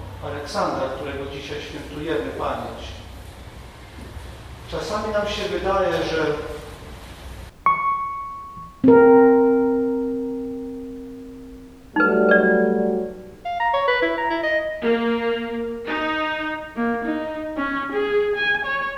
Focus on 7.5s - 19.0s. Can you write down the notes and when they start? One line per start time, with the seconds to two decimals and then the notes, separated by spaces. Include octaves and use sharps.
7.66 C#6
8.84 C4 A#4
11.96 F#3 G3 A3 D#4 B4
12.29 B4 D5
13.45 F5
13.60 A#5
13.74 C#5
13.88 B4
14.02 E4
14.18 A#5
14.30 E4
14.43 D#5
14.82 A#3
15.86 D#4
16.76 A#3
17.04 D#4
17.57 C#4
17.92 G#4
18.36 G#5
18.65 C#5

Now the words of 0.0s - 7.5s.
Aleksandra, którego dzisiaj świętujemy pamięć. Czasami nam się wydaje, że